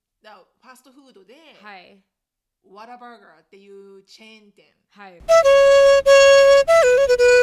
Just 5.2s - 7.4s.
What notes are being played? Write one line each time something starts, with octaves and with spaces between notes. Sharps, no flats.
E5
C#5
C#5
E5
B4
C#5
B4
B4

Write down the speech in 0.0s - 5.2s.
だファストフードで、はい。ワラバーガーっていうチェーン店はい。